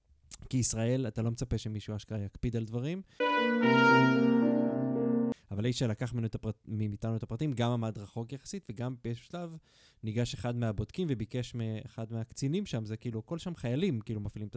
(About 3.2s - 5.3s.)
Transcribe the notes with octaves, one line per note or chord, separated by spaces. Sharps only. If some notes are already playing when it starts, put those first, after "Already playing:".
Already playing: D4 B4
A#3
C3 A#4
C3
A#3
D4
C3
A#3